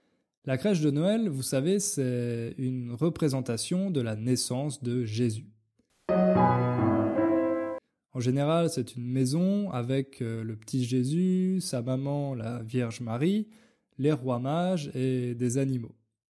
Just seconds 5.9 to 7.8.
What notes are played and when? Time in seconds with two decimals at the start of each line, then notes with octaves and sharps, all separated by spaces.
6.09 F#3 D#5
6.35 B2 G#5 B5
6.78 G#1 A2
7.15 C4 E4